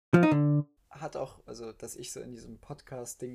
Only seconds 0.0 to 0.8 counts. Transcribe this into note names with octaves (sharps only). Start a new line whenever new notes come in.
F3
D#4
D3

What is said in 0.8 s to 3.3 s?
hat auch, also dass ich so in diesem Podcast-Ding